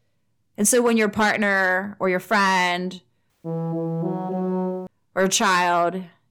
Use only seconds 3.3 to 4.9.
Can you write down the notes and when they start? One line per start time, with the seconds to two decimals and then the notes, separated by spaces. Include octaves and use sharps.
3.45 E3
3.74 E3
4.03 F#3
4.32 F#3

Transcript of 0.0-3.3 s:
And so when your partner or your friend